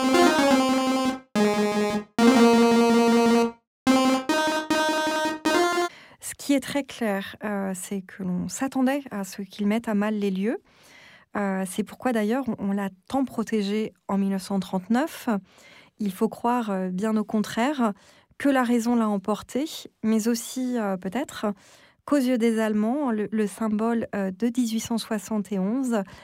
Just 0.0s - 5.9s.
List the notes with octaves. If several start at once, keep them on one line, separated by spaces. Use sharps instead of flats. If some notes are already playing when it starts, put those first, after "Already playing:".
Already playing: C4
F4
D#4
C#4
C4
G#3
A#3
C4
A#3
C4
D#4
D#4
D#4
F4